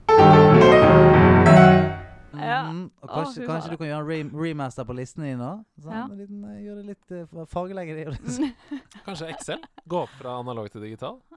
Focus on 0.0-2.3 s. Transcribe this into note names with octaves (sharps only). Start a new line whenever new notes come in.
A4
G1 G2 D#3 G4
G4
A4
B1 B2 A3
C5
D#5
E1 D#2 D#3 F#3
F#1 E2 B2 F#3
F#2 D#3 F#3 E5
F#5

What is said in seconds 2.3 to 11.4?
Ja. Mm, og kanskje, oh, kanskje du kan gjøre en re remaster på listene dine òg? Sånn, Ja. Gjøre eh, gjør det litt uh, fargelegger det. det. Kanskje Excel? Gå opp fra analog til digital?